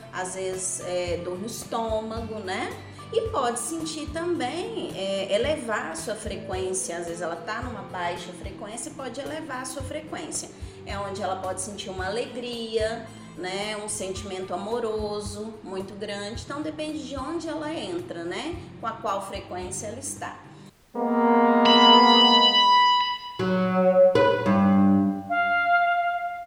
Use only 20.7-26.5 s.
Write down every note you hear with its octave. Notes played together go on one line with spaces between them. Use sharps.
G#3 A#3 B3
B5
F#3
B4
G2
F5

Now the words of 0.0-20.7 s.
às vezes é, dor no estômago, né? E pode sentir também é, elevar a sua frequência, às vezes ela está numa baixa frequência, pode elevar a sua frequência. É onde ela pode sentir uma alegria, né, um sentimento amoroso muito grande. Então depende de onde ela entra, né, com a qual frequência ela está.